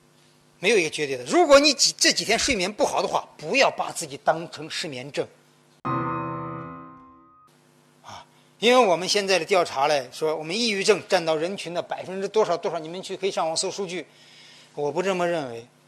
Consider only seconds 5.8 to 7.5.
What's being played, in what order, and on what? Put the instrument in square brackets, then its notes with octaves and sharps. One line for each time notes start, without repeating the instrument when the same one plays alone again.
[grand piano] E2 C3 E3 C6 D#6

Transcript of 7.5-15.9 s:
啊，因为我们现在的调查嘞说，我们抑郁症占到人群的百分之多少多少，你们去可以上网搜数据。我不这么认为，